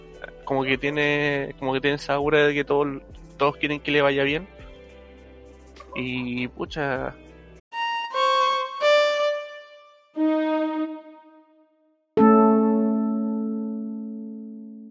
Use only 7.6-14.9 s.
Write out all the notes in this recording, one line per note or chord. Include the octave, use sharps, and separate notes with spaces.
A#5
C5 C#6
D5
D#4
A3 C#4 A4